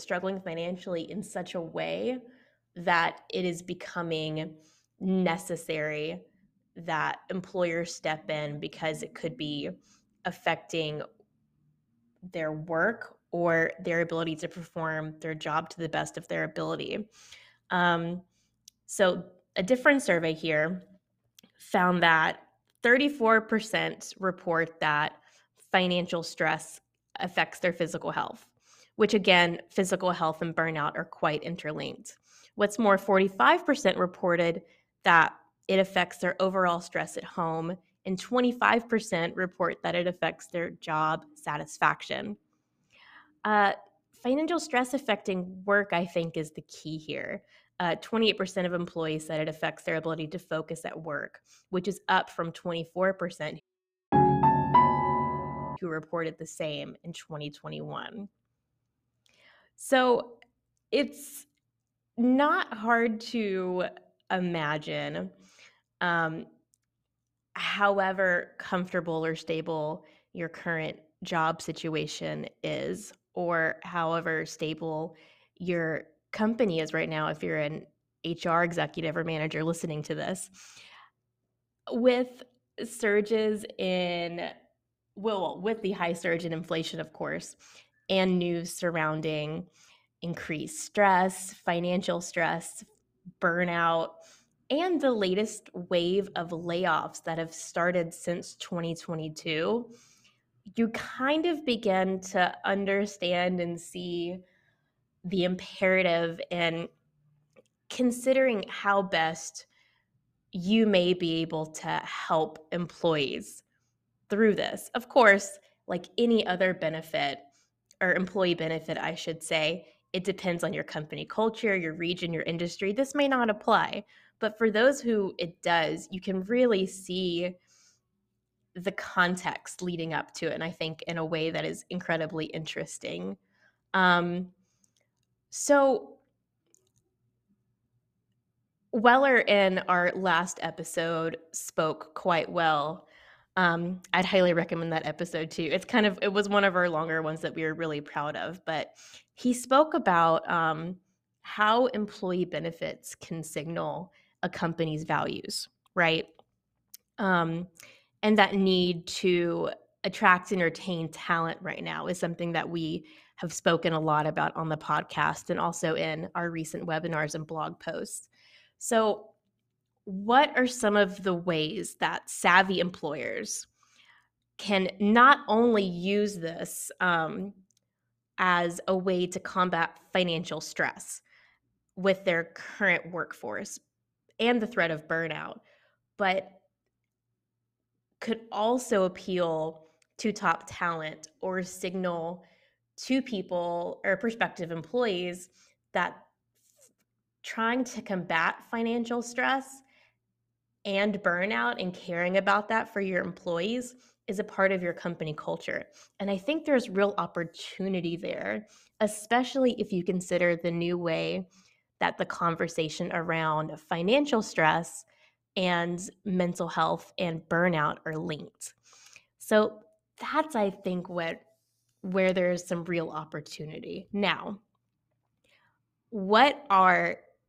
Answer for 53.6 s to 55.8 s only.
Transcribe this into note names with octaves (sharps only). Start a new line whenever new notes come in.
D2 C#3 F#3 G#5
A5
B5